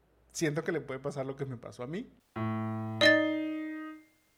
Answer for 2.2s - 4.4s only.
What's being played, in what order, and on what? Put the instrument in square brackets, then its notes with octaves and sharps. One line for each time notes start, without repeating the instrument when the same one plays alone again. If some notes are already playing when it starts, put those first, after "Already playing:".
[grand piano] A2
[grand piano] D#4 C7 G7 [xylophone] D5 D#5 A6